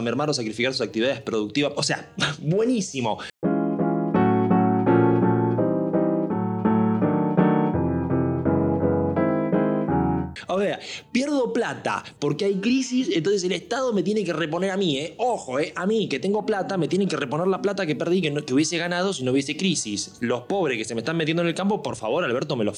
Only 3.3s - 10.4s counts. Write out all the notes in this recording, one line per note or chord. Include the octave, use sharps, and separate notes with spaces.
E3 G#3 C#4 F4
E3 G#3 C#4 F4
A2 F#3 A3 C#4 F#4
A2 F#3 A3 C#4 F#4
A#2 F3 A3 C#4 F#4
A#2 F3 A3 C#4 F#4
E3 G3 C4 D#4
E3 G3 C4 D#4
A2 F#3 A3
A2 F#3 A3
D#3 F#3 A3 D4
D#3 F#3 A3 D4
F2 C3 E3
F2 C3 E3
F#2 C#3 E3 G#3 B3
F#2 C#3 E3 G#3 B3
D#3 G#3 C4 E4
D#3 G#3 C4 E4
E2 C#3 F#3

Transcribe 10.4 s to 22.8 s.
O sea, pierdo plata porque hay crisis, entonces el Estado me tiene que reponer a mí, ¿eh? Ojo, ¿eh? A mí, que tengo plata, me tienen que reponer la plata que perdí, que, no- que hubiese ganado si no hubiese crisis. Los pobres que se me están metiendo en el campo, por favor, Alberto, me los